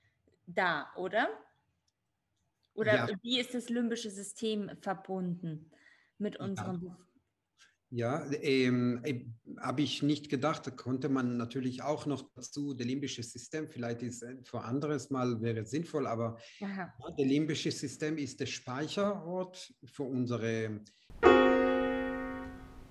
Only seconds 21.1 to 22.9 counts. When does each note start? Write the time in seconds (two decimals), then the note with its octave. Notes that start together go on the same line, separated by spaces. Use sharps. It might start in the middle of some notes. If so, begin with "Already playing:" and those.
21.23 C4 F#4 G#4 A#4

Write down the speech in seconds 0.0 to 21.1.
da, oder? Oder ja. wie ist das limbische System verbunden mit unserem ja. Ja, ähm, äh, habe ich nicht gedacht. Da konnte man natürlich auch noch dazu, das limbische System, vielleicht ist für anderes Mal wäre sinnvoll, aber ja, das limbische System ist der Speicherort für unsere